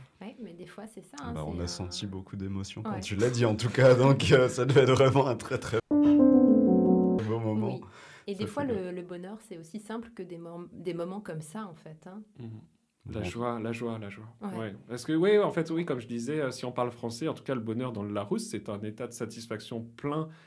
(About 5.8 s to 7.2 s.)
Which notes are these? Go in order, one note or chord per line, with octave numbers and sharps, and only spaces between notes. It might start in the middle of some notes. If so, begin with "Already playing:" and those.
D4
D4
C4
B3
A3
F#3
F#3